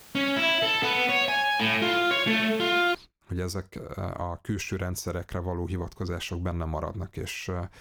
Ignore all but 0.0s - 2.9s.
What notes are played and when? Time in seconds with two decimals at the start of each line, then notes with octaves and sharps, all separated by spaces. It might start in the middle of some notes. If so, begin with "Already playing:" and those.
0.15 C#4
0.36 E4
0.62 A4
0.83 B3
1.09 C#5
1.28 G#5
1.60 A2
1.82 F4
2.11 C#5
2.27 A3
2.60 F4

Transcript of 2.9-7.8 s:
hogy ezek a külső rendszerekre való hivatkozások benne maradnak, és